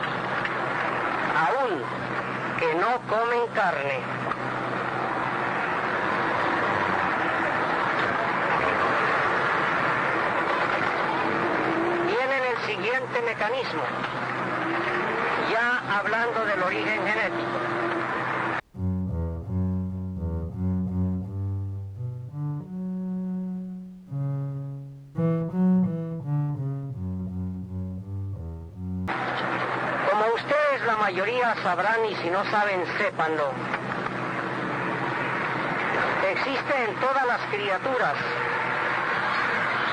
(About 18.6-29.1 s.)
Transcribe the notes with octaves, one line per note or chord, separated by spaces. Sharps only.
F#2
E2
F#2
E2
F#2
F#2
G2
B2
D3
F#3
C#3
E3
F#3
E3
D3
C#3
F#2
F#2
F#2
G2
E2
F#2